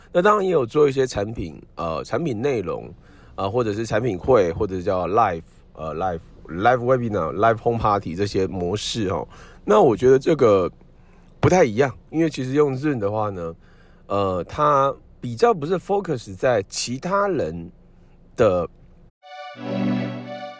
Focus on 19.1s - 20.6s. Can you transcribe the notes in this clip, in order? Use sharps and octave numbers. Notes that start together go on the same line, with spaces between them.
D5 F#5
B2 G3 B3 D4 C#5 E5
D5 F#5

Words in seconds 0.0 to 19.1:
那当然也有做一些产品呃产品内容。啊，或者是产品会，或者叫 live 呃 live live webinar live home party 这些模式哦，那我觉得这个 不太一样，因为其实用 Zoom 的话呢，呃，它比较不是 focus 在其他人 的